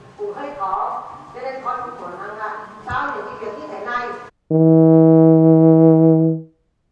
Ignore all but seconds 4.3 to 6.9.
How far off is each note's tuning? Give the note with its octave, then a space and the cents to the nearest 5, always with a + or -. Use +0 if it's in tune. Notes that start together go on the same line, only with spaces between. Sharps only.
E3 -35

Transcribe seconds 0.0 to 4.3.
cũng hơi khó. Cho nên con cũng muốn rằng là sau những cái việc như thế này